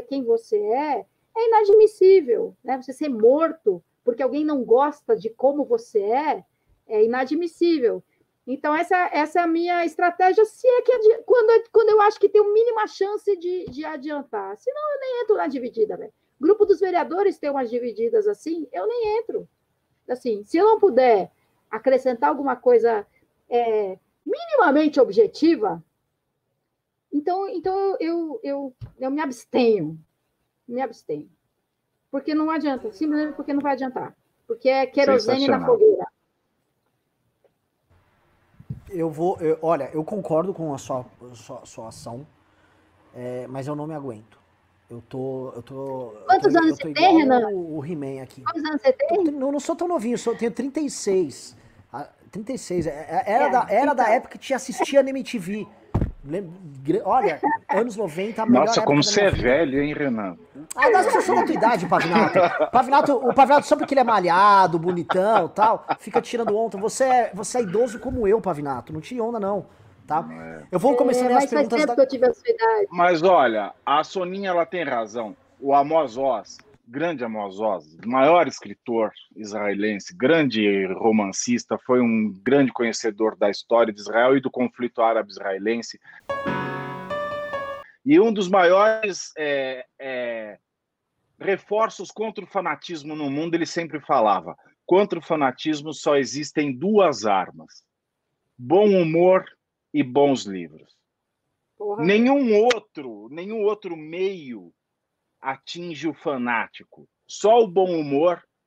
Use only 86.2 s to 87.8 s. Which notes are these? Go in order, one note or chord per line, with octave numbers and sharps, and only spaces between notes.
C#5
C#3 F#3 B3
D5
D5
C#5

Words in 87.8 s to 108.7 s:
e um dos maiores é, é, reforços contra o fanatismo no mundo, ele sempre falava: contra o fanatismo só existem duas armas: bom humor e bons livros. Porra. Nenhum outro, nenhum outro meio atinge o fanático. Só o bom humor